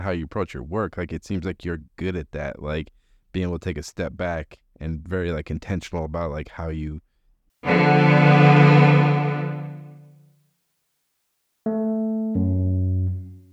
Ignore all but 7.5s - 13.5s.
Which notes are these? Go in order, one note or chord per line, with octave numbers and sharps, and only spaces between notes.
D3 F3 B3
A3
F#2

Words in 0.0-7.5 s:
at how you approach your work, like it seems like you're good at that. Like being able to take a step back and very like intentional about like how you